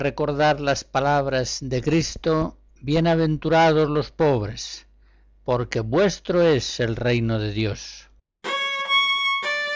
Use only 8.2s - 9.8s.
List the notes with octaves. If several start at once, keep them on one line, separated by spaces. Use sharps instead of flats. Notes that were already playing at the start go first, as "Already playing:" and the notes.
C#5
C#6
D5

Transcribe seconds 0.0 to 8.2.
recordar las palabras de Cristo, Bienaventurados los pobres, porque vuestro es el reino de Dios.